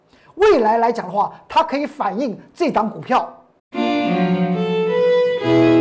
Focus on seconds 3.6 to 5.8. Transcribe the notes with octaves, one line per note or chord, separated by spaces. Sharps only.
A#3 D4 F4
F3 F#3
A4
B4
B2 E4 G#4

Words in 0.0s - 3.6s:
未来来讲的话，它可以反映这档股票